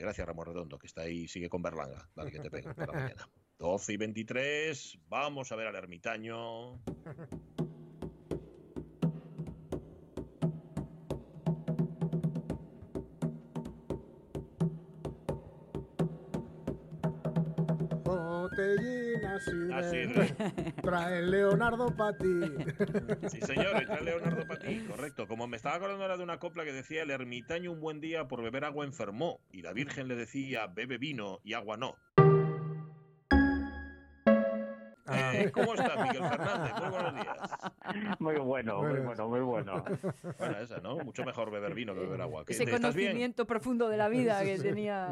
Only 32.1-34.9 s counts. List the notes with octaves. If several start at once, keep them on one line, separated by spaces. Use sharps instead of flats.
C3 D#3 G4
D2 C#4 G#6
A3 C#5 E5